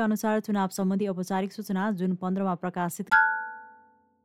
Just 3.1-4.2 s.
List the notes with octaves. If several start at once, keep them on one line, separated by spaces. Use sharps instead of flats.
A5 F6 F#6 G#6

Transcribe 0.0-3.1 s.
अनुसार चुनाव सम्बन्धी औपचारिक सूचना जुन पन्ध्रमा प्रकाशित